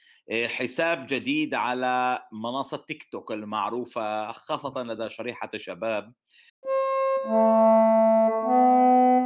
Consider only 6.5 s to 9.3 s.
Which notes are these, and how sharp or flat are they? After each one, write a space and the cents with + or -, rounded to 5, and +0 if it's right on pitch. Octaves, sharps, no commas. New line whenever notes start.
C5 +40
A3 +20
B3 +35